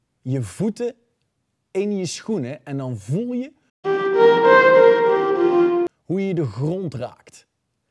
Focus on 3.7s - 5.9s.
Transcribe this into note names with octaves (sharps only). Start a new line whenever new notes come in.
G4
A#4
C5
A#4
G4
F4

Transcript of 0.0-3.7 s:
je voeten in je schoenen en dan voel je